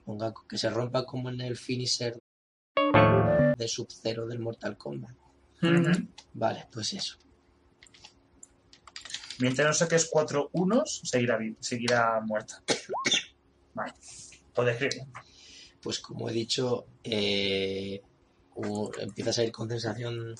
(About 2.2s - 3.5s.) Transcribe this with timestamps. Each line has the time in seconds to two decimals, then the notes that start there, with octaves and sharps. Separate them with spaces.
2.77 D4 C#5 D#5
2.94 D#2 A2 F3 A3 C#5 A5 C#6
3.10 G4
3.25 D5
3.39 D3 B3